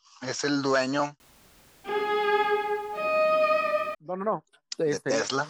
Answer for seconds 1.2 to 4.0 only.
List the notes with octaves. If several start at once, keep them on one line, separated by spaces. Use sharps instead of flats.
G#4
D#5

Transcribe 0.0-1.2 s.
es el dueño.